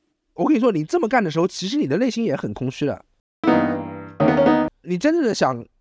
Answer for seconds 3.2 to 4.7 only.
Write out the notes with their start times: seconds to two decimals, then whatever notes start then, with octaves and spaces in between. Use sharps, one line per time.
3.44 E4
3.47 G2 E3 A#3 B3 D#4
4.20 E2 D#3 A#3 C#4
4.28 B3
4.37 C#4
4.46 B3 D#4